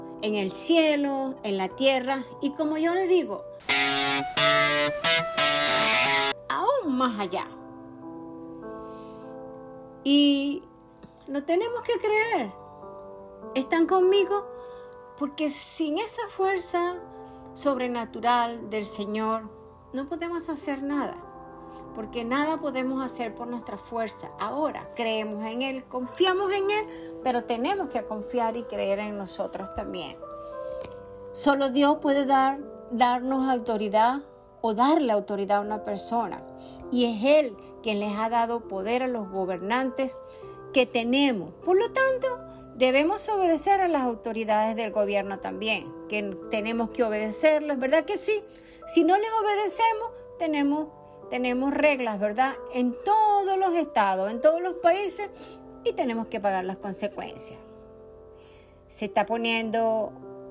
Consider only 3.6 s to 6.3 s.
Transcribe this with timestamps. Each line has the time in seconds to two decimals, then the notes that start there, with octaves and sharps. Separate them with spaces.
3.70 C#3 F#5
4.37 D3 E5
4.71 D5
5.04 E3 E5
5.38 D3 E5
5.68 G2
5.80 A2
5.93 B2
6.06 C#3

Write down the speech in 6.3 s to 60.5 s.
aún más allá. Y lo tenemos que creer están conmigo porque sin esa fuerza sobrenatural del Señor no podemos hacer nada. Porque nada podemos hacer por nuestra fuerza. Ahora creemos en Él, confiamos en Él, pero tenemos que confiar y creer en nosotros también. Solo Dios puede dar, darnos autoridad o darle autoridad a una persona. Y es Él quien les ha dado poder a los gobernantes que tenemos. Por lo tanto, debemos obedecer a las autoridades del gobierno también, que tenemos que obedecerles, ¿verdad que sí? Si no les obedecemos, tenemos, tenemos reglas, ¿verdad? En todos los estados, en todos los países, y tenemos que pagar las consecuencias. ¿Se está poniendo